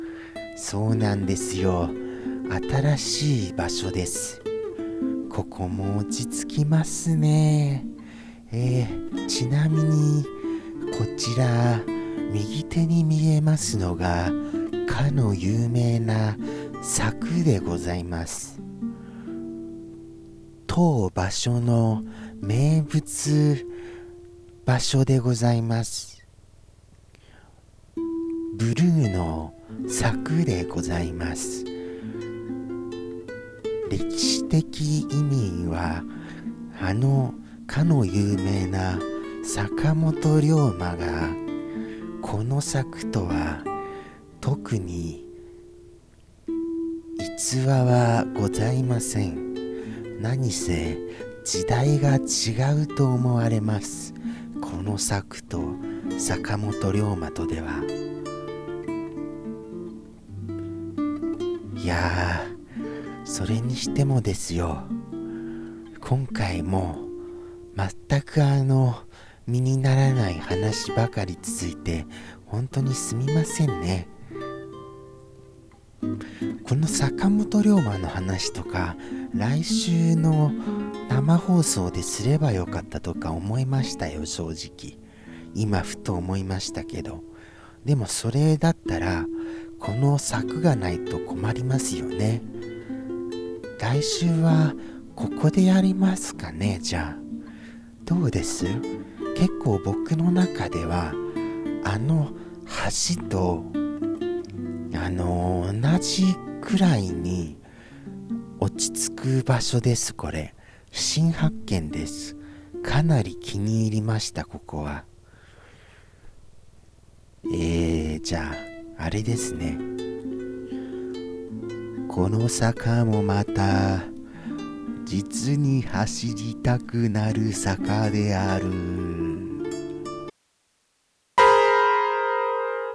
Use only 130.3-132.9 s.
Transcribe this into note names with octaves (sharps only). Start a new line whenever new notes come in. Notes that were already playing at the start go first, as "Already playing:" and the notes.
G#4 A#4 C5 A#5 B5